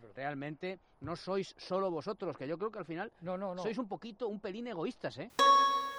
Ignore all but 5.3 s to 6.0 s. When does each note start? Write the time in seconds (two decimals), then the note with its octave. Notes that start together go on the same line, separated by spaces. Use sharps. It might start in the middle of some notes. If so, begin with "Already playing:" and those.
5.39 C#5